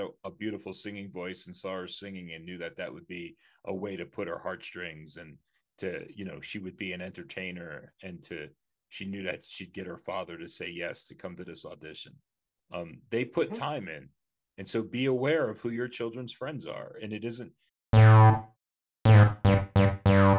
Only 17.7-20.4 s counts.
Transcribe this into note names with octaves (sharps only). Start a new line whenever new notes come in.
A2
A2
G#2
G2
G2
G2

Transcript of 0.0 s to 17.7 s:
a, a, beautiful singing voice and saw her singing and knew that that would be a way to put her heartstrings and to you know she would be an entertainer and to she knew that she'd get her father to say yes to come to this audition um they put mm-hmm. time in and so be aware of who your children's friends are and it isn't